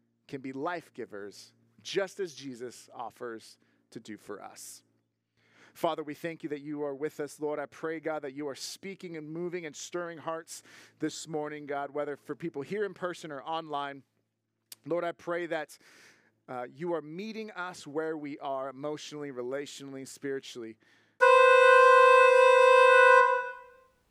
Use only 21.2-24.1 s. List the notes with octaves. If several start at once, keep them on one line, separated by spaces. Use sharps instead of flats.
B4 C5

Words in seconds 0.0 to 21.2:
can be life givers just as Jesus offers to do for us. Father, we thank you that you are with us, Lord. I pray, God, that you are speaking and moving and stirring hearts this morning, God, whether for people here in person or online. Lord, I pray that uh, you are meeting us where we are emotionally, relationally, spiritually.